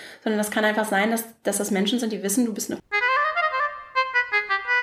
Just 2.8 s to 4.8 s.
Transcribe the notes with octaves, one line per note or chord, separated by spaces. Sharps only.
G#4
B4
C5
D5
D#5
F5
D#5
C5
D5
C5
B4
G#4
G4
B4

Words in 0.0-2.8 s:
sondern das kann einfach sein, dass, dass das Menschen sind, die wissen, du bist eine